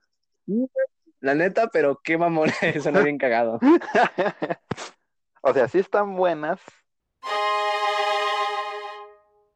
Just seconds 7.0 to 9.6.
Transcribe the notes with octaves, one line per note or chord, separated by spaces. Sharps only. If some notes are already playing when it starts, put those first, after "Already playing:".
G#4 D#5 C6